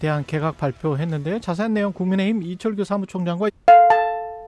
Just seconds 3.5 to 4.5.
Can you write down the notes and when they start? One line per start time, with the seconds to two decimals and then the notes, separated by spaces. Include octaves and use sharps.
3.68 A4 F5
3.90 A4 A5